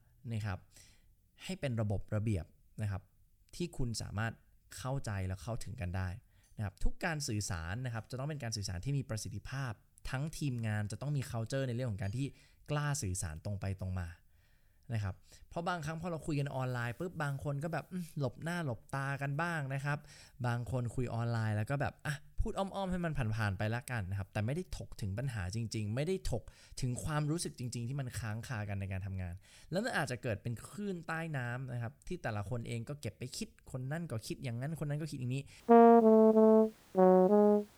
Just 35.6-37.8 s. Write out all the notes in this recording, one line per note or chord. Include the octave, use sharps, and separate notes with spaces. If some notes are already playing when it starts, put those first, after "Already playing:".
A#3
A3
A3
F#3
G#3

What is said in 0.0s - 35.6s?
นะครับให้เป็นระบบระเบียบนะครับที่คุณสามารถเข้าใจและเข้าถึงกันได้นะครับ ทุกการสื่อสารนะครับ จะต้องเป็นการสื่อสารที่มีประสิทธิภาพ ทั้งทีมงานจะต้องมี culture ในเรื่องของการที่ กล้าสื่อสารตรงไปตรงมานะครับเพราะบางครั้งพอเราคุยกันออนไลน์ปุ๊บบางคนก็แบบหลบหน้าหลบตากันบ้างนะครับบางคนคุยออนไลน์แล้วก็แบบอะพูดอ้อมๆให้มันผ่านๆไปละกันนะครับ แต่ไม่ได้ถกถึงปัญหาจริง ๆ ไม่ได้ถกถึงความรู้สึกจริง ๆ ที่มันค้างคากันในการทำงานแล้วมันอาจจะเกิดเป็นคลื่นใต้น้ำนะครับ ที่แต่ละคนเองก็เก็บไปคิดคนนั่นก็คิดอย่างนั้นคนนั้นก็คิดอย่างนี้